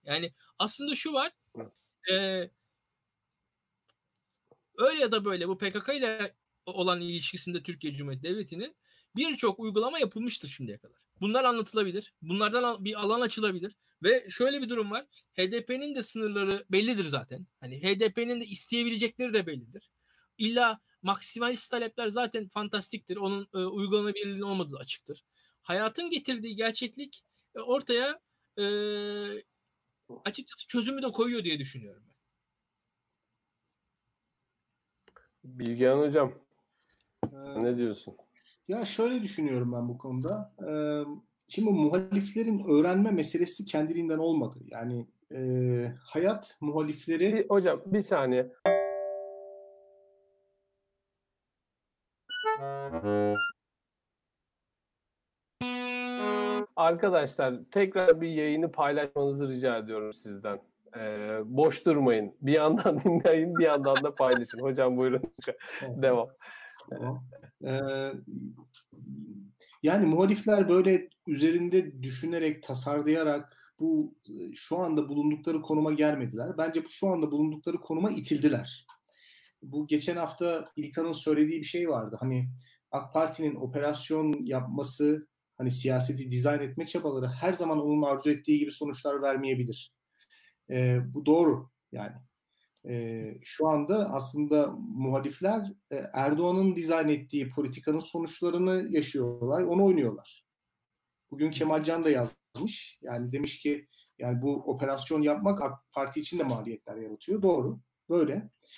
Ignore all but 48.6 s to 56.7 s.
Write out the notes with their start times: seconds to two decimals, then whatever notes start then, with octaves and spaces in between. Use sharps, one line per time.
48.66 G4 D5 E5 F#5 G#5
52.30 F#6
52.45 A4
52.58 C#3
52.88 E2
53.01 G#2
53.35 F6
55.61 B3
56.19 G#3